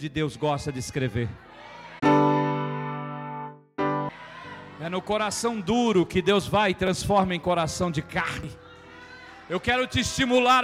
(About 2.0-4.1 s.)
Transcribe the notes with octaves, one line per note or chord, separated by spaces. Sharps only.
D3 G3 B3 D4 A4
D3 G3 B3 D4 G4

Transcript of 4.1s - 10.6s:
É no coração duro que Deus vai e transforma em coração de carne. Eu quero te estimular